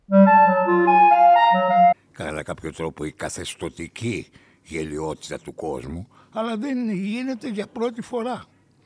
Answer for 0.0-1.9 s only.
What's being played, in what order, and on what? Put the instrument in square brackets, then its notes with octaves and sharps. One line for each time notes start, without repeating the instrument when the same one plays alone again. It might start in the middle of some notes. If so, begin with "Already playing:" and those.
[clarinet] G3
A5
F#3
F4
G#5
F5
A#5
F#3
F5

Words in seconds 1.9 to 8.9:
κατά κάποιο τρόπο η καθεστοτική γελιότητα του κόσμου αλλά δεν γίνεται για πρώτη φορά.